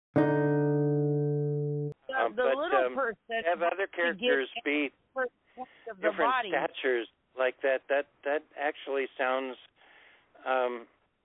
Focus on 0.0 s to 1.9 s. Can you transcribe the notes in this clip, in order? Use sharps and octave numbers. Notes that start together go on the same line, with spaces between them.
D3 D#4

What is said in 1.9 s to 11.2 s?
the, um, the but, little um, person have other characters be different body. statures like that. That that actually sounds um,